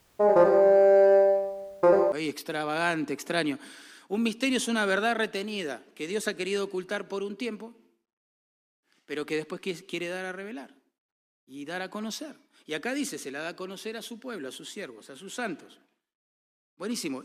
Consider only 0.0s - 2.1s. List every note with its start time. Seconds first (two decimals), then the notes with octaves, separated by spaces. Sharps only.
0.20 G#3
0.28 G3
0.36 F3
0.44 G3
1.83 F3
1.92 G3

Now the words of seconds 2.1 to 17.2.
ahí extravagante, extraño. Un misterio es una verdad retenida que Dios ha querido ocultar por un tiempo, pero que después quiere dar a revelar y dar a conocer. Y acá dice, se la da a conocer a su pueblo, a sus siervos, a sus santos. Buenísimo.